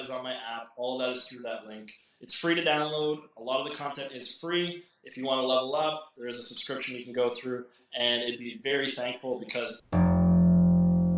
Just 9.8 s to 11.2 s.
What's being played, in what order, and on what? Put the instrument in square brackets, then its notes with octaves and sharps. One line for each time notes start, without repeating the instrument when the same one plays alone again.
[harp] F1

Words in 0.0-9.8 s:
is on my app. All of that is through that link. It's free to download. A lot of the content is free. If you want to level up, there is a subscription you can go through, and it'd be very thankful because